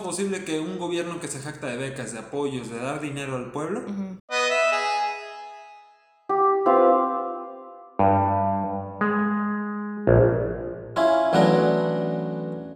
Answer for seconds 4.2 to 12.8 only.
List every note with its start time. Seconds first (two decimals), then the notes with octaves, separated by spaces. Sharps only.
4.31 B3 D#5
4.50 E5
4.72 G#4
6.29 G4
6.66 C4 F4 B4 F5
7.99 G2
9.01 G#3
10.07 A#1
10.96 C#4 E4 F4
11.33 A1 F#3 B3 D4 A#5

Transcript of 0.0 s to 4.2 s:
posible que un gobierno que se jacta de becas, de apoyos, de dar dinero al pueblo,